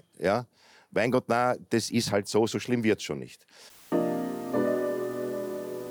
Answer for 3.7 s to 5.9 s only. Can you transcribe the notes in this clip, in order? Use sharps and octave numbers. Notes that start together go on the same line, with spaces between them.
C3 F3 A#3 D4 D#5
B2 G#3 B3 D4 D5
D#5